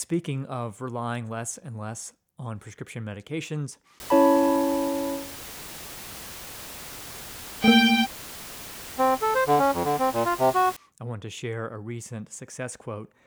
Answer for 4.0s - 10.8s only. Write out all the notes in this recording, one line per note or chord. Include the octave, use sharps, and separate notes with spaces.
C#4 E4 C#5 A5 B5
A3 A#3 G5
C4
A4
C5
D3
C#4
F2
D3
C4
A#2
F4
C3
F#4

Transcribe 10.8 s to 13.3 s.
I want to share a recent success quote